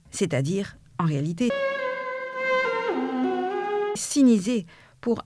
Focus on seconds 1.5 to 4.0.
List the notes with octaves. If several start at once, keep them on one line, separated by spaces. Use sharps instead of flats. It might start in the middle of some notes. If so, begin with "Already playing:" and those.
Already playing: C#5
C5
C5
A#4
C4
F#4
G#4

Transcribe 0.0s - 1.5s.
c'est-à-dire en réalité